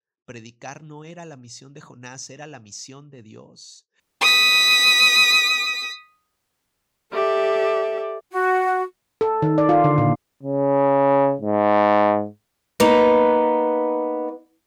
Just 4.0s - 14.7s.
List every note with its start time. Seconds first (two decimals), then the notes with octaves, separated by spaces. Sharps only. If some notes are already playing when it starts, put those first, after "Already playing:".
4.21 D#6 B6
7.12 G4 A4 D5 E5
8.31 F#4
9.21 A4
9.42 D#3
9.58 D5
9.69 F4
9.84 D3
9.98 A#2
10.43 C#3
11.41 G#2
12.80 A#3 B3 D#4 B4